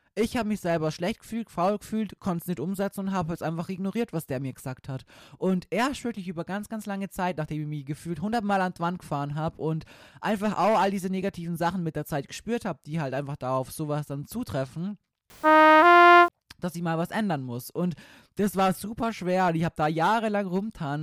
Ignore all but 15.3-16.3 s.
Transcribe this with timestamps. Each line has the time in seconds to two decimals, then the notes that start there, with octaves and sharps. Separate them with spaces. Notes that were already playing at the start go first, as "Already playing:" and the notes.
15.45 D#4
15.82 F4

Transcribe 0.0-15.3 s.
ich habe mich selber schlecht gefühlt, faul gefühlt, konnte es nicht umsetzen und habe es einfach ignoriert, was der mir gesagt hat. Und er ist wirklich über ganz, ganz lange Zeit, nachdem ich mich gefühlt hundertmal an die Wand gefahren habe und einfach auch all diese negativen Sachen mit der Zeit gespürt habe, die halt einfach da auf sowas dann zutreffen,